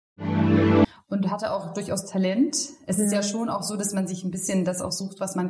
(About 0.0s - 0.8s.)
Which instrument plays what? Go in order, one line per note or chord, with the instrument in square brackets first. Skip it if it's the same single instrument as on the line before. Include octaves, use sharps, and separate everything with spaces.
[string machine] G2 E3 A3 D4
D4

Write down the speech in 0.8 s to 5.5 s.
und hatte auch durchaus Talent. Es ja. ist ja schon auch so, dass man sich ein bisschen das auch sucht, was man